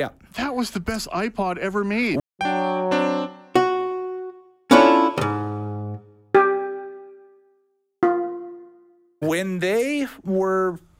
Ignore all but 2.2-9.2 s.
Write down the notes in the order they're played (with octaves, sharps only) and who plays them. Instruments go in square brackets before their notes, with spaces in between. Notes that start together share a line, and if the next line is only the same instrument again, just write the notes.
[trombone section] F#3 [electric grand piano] D4 G5
[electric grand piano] C4 D4
[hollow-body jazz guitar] F#4
C#4 D4 E4 F4 A4 C#5
D2 G#2
[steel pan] G4
F4